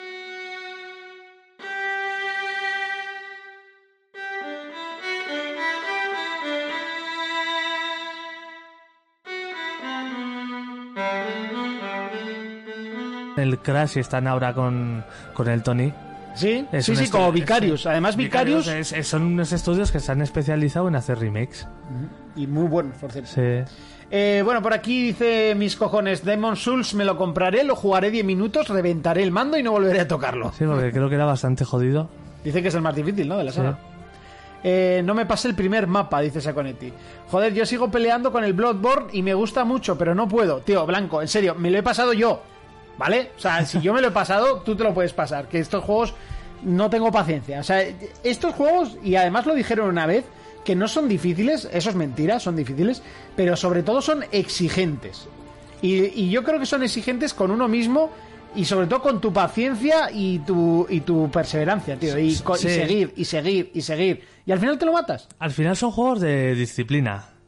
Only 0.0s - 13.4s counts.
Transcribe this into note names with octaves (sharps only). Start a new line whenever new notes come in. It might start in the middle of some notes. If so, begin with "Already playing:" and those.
Already playing: F#4
G4
G4
D4
E4
F#4
D4
E4
G4
E4
D4
E4
F#4
E4
C4
B3
G3
A3
B3
G3
A3
A3
B3